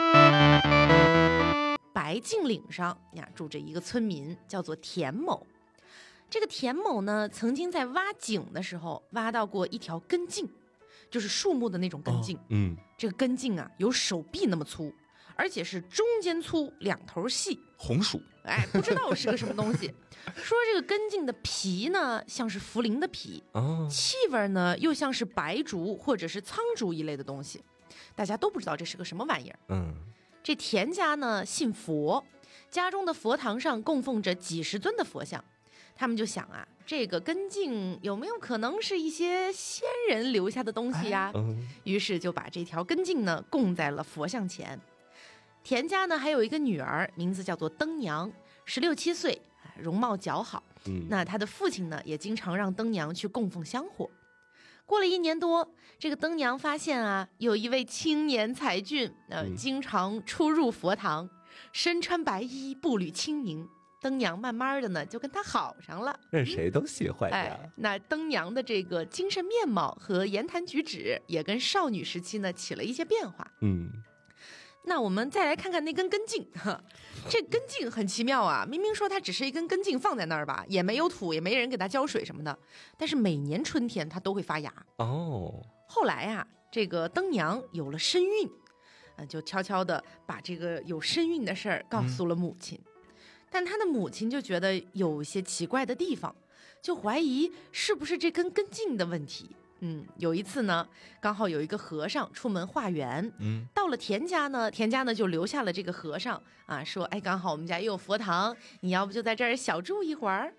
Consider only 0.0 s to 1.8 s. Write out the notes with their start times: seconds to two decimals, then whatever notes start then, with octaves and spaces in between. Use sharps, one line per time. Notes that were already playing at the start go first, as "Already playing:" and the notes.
Already playing: E4
0.14 D3 E5
0.33 G5
0.40 D2
0.52 G5
0.64 D2
0.71 D5
0.89 E3 B4
1.14 E2
1.39 D4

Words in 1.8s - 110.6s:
白净岭上呀，住着一个村民，叫做田某。这个田某呢，曾经在挖井的时候挖到过一条根茎，就是树木的那种根茎。嗯这个根茎啊，有手臂那么粗，而且是中间粗，两头细。红薯哎，不知道是个什么东西。说这个根茎的皮呢，像是茯苓的皮，哦气味呢又像是白竹或者是苍竹一类的东西，大家都不知道这是个什么玩意儿。嗯这田家呢信佛，家中的佛堂上供奉着几十尊的佛像，他们就想啊，这个根茎有没有可能是一些先人留下的东西呀、嗯于是就把这条根茎呢供在了佛像前。田家呢还有一个女儿，名字叫做灯娘，十六七岁，哎容貌姣好。嗯那他的父亲呢也经常让灯娘去供奉香火。过了一年多，这个灯娘发现啊，有一位青年才俊，呃，嗯经常出入佛堂，身穿白衣，步履轻盈。灯娘慢慢的呢就跟他好上了。任谁都喜欢哎呀。，那灯娘的这个精神面貌和言谈举止也跟少女时期呢起了一些变化。嗯那我们再来看看那根根茎，哈，这根茎很奇妙啊！明明说它只是一根根茎放在那儿吧，也没有土，也没人给它浇水什么的，但是每年春天它都会发芽。哦后来啊，这个灯娘有了身孕，呃，就悄悄的把这个有身孕的事儿告诉了母亲，但他的母亲就觉得有些奇怪的地方，就怀疑是不是这根根茎的问题。嗯，有一次呢，刚好有一个和尚出门化缘，嗯，到了田家呢，田家呢就留下了这个和尚啊，说，哎，刚好我们家也有佛堂，你要不就在这儿小住一会儿。